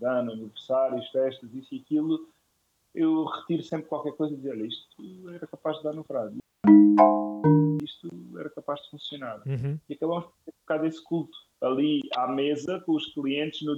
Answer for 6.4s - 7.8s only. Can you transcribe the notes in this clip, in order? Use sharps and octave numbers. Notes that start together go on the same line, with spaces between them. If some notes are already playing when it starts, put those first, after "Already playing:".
G#3 D#4
C5 E5 F#5 G#5 B5 C6
D#3 D4